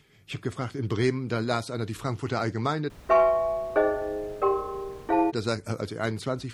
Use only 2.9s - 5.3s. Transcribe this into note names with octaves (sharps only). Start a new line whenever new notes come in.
F#4 B4 E5 G#5 C#6
D#4 G#4 C5 D#5 G5
G4 A#4 D5 G5 C6
E4 G#4 C5 F5 A5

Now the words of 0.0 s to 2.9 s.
ich habe gefragt, in Bremen, da las einer die Frankfurter Allgemeine,